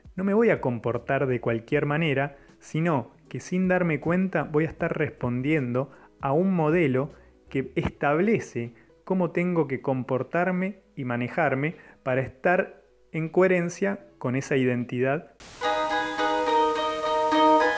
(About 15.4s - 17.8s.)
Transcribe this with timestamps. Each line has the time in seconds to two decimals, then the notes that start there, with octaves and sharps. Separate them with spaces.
15.61 D#4 G#4 B4
15.89 D#4 G#4 B4
16.18 D#4 G#4 B4
16.46 D#4 A#4 D#5
16.75 D#4 A#4 D#5
17.03 D#4 A#4 D#5
17.32 D#4 A#4 D#5
17.60 F4 B4 D#5 G#5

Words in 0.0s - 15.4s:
no me voy a comportar de cualquier manera, sino que sin darme cuenta voy a estar respondiendo a un modelo que establece cómo tengo que comportarme y manejarme para estar en coherencia con esa identidad